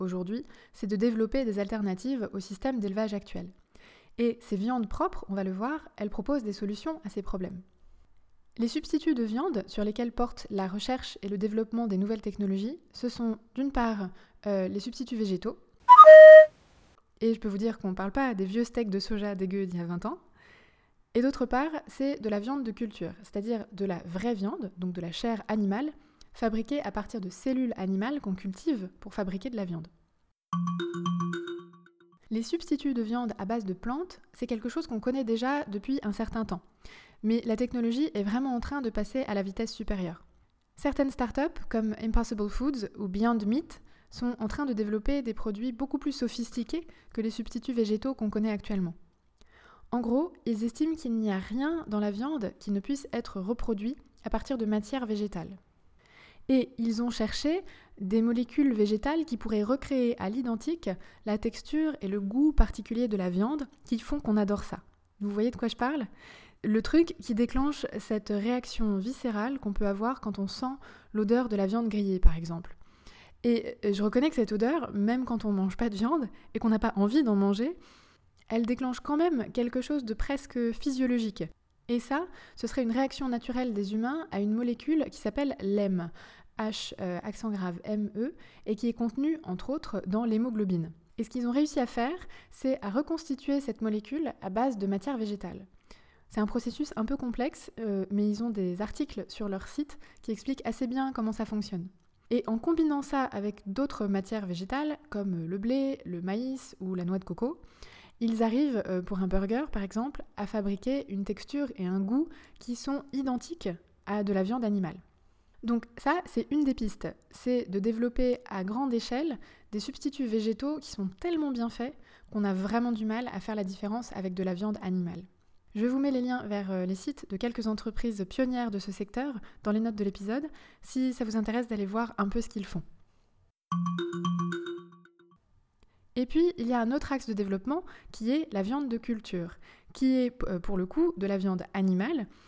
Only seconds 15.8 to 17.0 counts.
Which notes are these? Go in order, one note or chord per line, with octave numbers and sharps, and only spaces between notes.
B5
D#6
D#5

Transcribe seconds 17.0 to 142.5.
et je peux vous dire qu'on ne parle pas des vieux steaks de soja dégueux d'il y a 20 ans, et d'autre part, c'est de la viande de culture, c'est-à-dire de la vraie viande, donc de la chair animale, fabriqués à partir de cellules animales qu'on cultive pour fabriquer de la viande. Les substituts de viande à base de plantes, c'est quelque chose qu'on connaît déjà depuis un certain temps. Mais la technologie est vraiment en train de passer à la vitesse supérieure. Certaines startups, comme Impossible Foods ou Beyond Meat, sont en train de développer des produits beaucoup plus sophistiqués que les substituts végétaux qu'on connaît actuellement. En gros, ils estiment qu'il n'y a rien dans la viande qui ne puisse être reproduit à partir de matières végétales. Et ils ont cherché des molécules végétales qui pourraient recréer à l'identique la texture et le goût particulier de la viande qui font qu'on adore ça. Vous voyez de quoi je parle? Le truc qui déclenche cette réaction viscérale qu'on peut avoir quand on sent l'odeur de la viande grillée, par exemple. Et je reconnais que cette odeur, même quand on ne mange pas de viande et qu'on n'a pas envie d'en manger, elle déclenche quand même quelque chose de presque physiologique. Et ça, ce serait une réaction naturelle des humains à une molécule qui s'appelle l'EM, H euh, accent grave ME, et qui est contenue, entre autres, dans l'hémoglobine. Et ce qu'ils ont réussi à faire, c'est à reconstituer cette molécule à base de matière végétale. C'est un processus un peu complexe, euh, mais ils ont des articles sur leur site qui expliquent assez bien comment ça fonctionne. Et en combinant ça avec d'autres matières végétales, comme le blé, le maïs ou la noix de coco, ils arrivent, euh, pour un burger par exemple, à fabriquer une texture et un goût qui sont identiques à de la viande animale. Donc ça, c'est une des pistes, c'est de développer à grande échelle des substituts végétaux qui sont tellement bien faits qu'on a vraiment du mal à faire la différence avec de la viande animale. Je vous mets les liens vers euh, les sites de quelques entreprises pionnières de ce secteur dans les notes de l'épisode, si ça vous intéresse d'aller voir un peu ce qu'ils font. Et puis, il y a un autre axe de développement qui est la viande de culture, qui est euh, pour le coup de la viande animale,